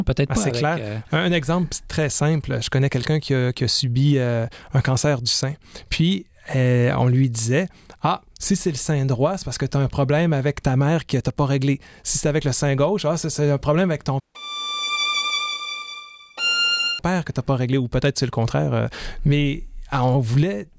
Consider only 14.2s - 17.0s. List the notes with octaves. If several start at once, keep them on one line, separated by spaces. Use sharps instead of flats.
D6
F6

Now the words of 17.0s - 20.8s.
père que tu pas réglé, ou peut-être c'est le contraire. Euh, mais ah, on voulait